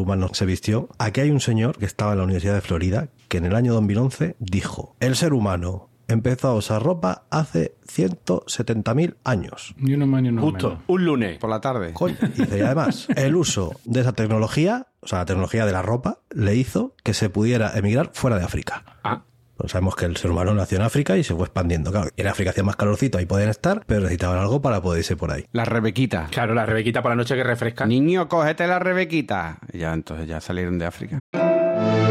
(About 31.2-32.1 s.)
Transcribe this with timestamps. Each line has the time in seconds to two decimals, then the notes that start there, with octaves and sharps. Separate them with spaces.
31.34 F3 C#4 E4
31.72 A2 A4